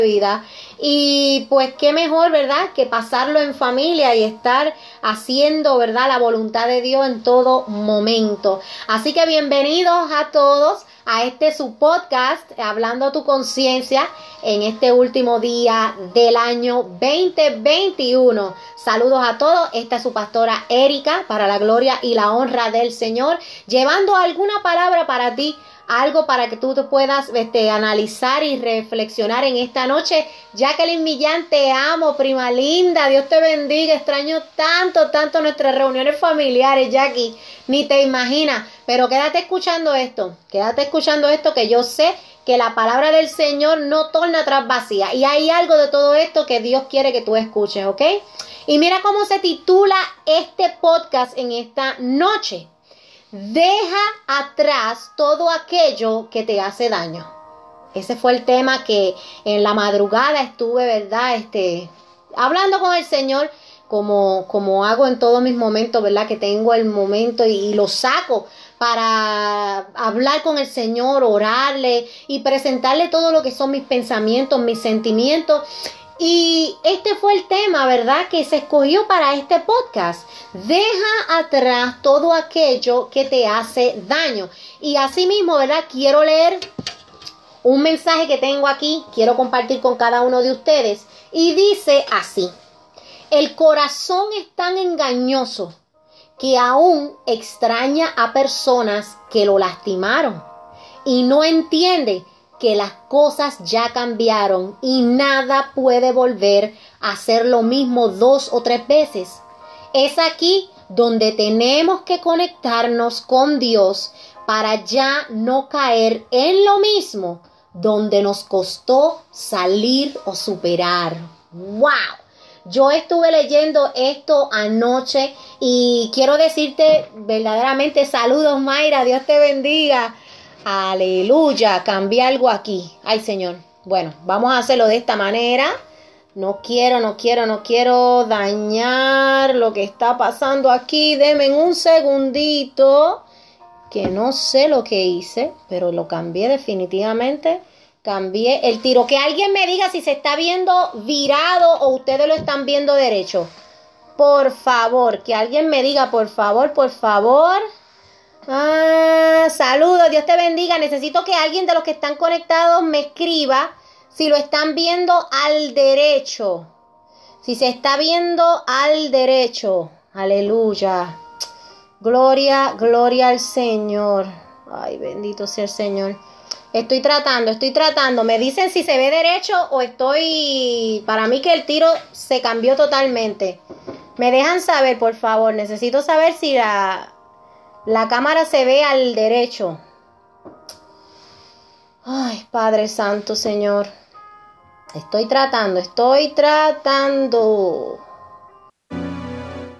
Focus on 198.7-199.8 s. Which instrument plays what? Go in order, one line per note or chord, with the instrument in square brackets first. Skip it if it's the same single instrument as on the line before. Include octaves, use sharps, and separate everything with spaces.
[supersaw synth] F2 B2 B3 C#4 B4 D5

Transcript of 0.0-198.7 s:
vida y pues qué mejor, ¿verdad? Que pasarlo en familia y estar haciendo, ¿verdad? La voluntad de Dios en todo momento. Así que bienvenidos a todos a este su podcast, Hablando tu conciencia, en este último día del año 2021. Saludos a todos, esta es su pastora Erika, para la gloria y la honra del Señor, llevando alguna palabra para ti algo para que tú te puedas este, analizar y reflexionar en esta noche. Jacqueline Millán, te amo, prima linda, Dios te bendiga, extraño tanto, tanto nuestras reuniones familiares, Jackie, ni te imaginas, pero quédate escuchando esto, quédate escuchando esto que yo sé que la palabra del Señor no torna atrás vacía y hay algo de todo esto que Dios quiere que tú escuches, ¿ok? Y mira cómo se titula este podcast en esta noche. Deja atrás todo aquello que te hace daño. Ese fue el tema que en la madrugada estuve, ¿verdad? Este, hablando con el Señor, como, como hago en todos mis momentos, ¿verdad? Que tengo el momento y, y lo saco para hablar con el Señor, orarle y presentarle todo lo que son mis pensamientos, mis sentimientos. Y este fue el tema, ¿verdad? Que se escogió para este podcast. Deja atrás todo aquello que te hace daño. Y asimismo, ¿verdad? Quiero leer un mensaje que tengo aquí, quiero compartir con cada uno de ustedes. Y dice así, el corazón es tan engañoso que aún extraña a personas que lo lastimaron y no entiende que las cosas ya cambiaron y nada puede volver a ser lo mismo dos o tres veces. Es aquí donde tenemos que conectarnos con Dios para ya no caer en lo mismo donde nos costó salir o superar. ¡Wow! Yo estuve leyendo esto anoche y quiero decirte verdaderamente saludos Mayra, Dios te bendiga. Aleluya, cambié algo aquí. Ay Señor. Bueno, vamos a hacerlo de esta manera. No quiero, no quiero, no quiero dañar lo que está pasando aquí. Deme un segundito. Que no sé lo que hice, pero lo cambié definitivamente. Cambié el tiro. Que alguien me diga si se está viendo virado o ustedes lo están viendo derecho. Por favor, que alguien me diga, por favor, por favor. Saludos, Dios te bendiga. Necesito que alguien de los que están conectados me escriba si lo están viendo al derecho. Si se está viendo al derecho. Aleluya. Gloria, gloria al Señor. Ay, bendito sea el Señor. Estoy tratando, estoy tratando. Me dicen si se ve derecho o estoy... Para mí que el tiro se cambió totalmente. Me dejan saber, por favor. Necesito saber si la, la cámara se ve al derecho. Ay, Padre Santo, Señor. Estoy tratando, estoy tratando.